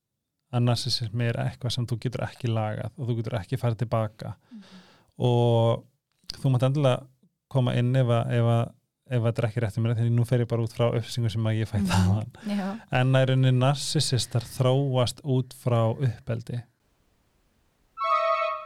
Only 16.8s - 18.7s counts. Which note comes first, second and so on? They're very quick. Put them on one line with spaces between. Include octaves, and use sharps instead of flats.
E6 C#6 E5 D#6 D#5